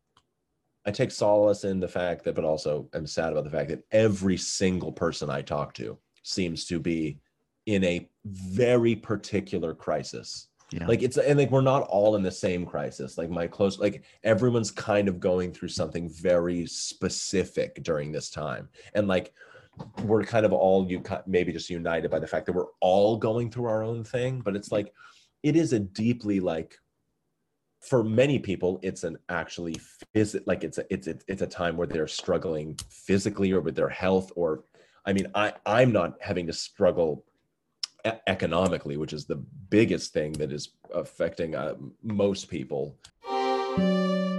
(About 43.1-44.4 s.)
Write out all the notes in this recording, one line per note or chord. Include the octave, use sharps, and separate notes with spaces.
C4 G4 A#4
F#3 D5